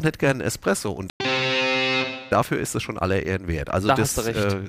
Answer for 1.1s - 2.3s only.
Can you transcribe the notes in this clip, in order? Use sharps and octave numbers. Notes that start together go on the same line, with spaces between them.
C4 G4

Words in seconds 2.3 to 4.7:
dafür ist es schon aller Ehren wert. Also Da das äh,